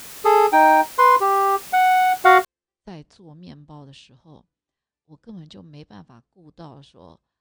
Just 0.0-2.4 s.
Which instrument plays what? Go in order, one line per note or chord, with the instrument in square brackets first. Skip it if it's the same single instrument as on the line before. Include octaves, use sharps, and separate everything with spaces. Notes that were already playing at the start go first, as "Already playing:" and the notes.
[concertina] G#4 A4
D#4 G5
B4 C6
G4
F#5
F#4 F5 F#5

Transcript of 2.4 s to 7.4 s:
在做面包的时候，我根本就没办法顾到说